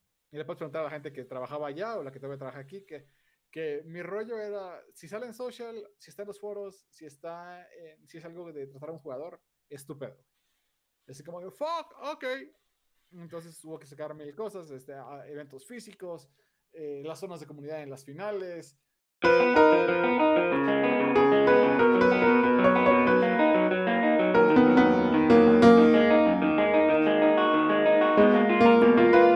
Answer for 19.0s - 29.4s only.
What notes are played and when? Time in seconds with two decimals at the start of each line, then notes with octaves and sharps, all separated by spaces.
19.24 F3 B4
19.40 B3
19.56 D#4 A#4
19.72 F3
19.88 F3
20.04 B3
20.20 D#4
20.36 F3
20.52 C#3
20.68 G#3
20.83 B3
21.00 C#3
21.15 C#3 G#4
21.32 G#3
21.47 B3 B4
21.63 C#3
21.79 B2 A#4
21.95 F#3
22.01 B4
22.11 B3
22.22 A#4
22.27 B2
22.43 B2 B4
22.59 F#3
22.64 C#5
22.75 B3
22.86 C#5
22.91 B2
23.06 F#3 B4
23.22 A#3
23.39 D#4
23.55 F#3
23.71 F#3
23.87 A#3
24.03 D#4
24.19 F#3
24.34 D#2 A#4
24.50 D#3
24.56 B3
24.66 F#3
24.77 D#2 B3
24.98 D#2
25.14 D#3
25.30 F#3 A#3
25.47 D#2
25.62 F#2 A#3
25.78 D#3
25.94 G#3
26.11 D#4
26.26 F#2
26.42 D#3
26.58 G#3
26.74 D#4
26.90 D#3
27.06 G#3
27.22 D#4
27.38 F#4
27.53 D#3
27.69 G#3
27.86 D#4
28.01 F#4
28.17 B2 G#3
28.34 A#3
28.49 F4
28.61 A#3
28.66 A#4
28.82 B2 A#3
28.97 A#3 F4
29.13 F4 B4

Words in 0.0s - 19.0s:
Y le puedes preguntar a la gente que trabajaba allá o la que todavía trabaja aquí, que que mi rollo era, si sale en social, si está en los foros, si está, si es algo de tratar a un jugador, estúpido. Así como, fuck, ok. Entonces hubo que sacar mil cosas, este, eventos físicos, eh, las zonas de comunidad en las finales,